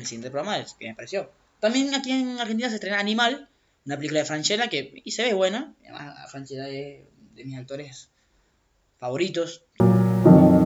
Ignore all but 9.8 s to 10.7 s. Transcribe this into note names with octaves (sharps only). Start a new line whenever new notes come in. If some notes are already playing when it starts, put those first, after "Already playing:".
Already playing: A#2 F#3
F2 D#3 F#3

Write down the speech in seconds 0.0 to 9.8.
el siguiente programa que me pareció. También aquí en Argentina se estrena Animal, una película de Franchella que y se ve buena. Además, Franchella es de mis actores favoritos.